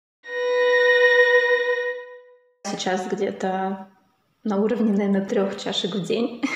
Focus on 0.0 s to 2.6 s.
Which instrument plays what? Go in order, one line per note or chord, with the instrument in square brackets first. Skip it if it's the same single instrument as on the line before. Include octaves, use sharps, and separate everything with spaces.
[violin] B4 A#6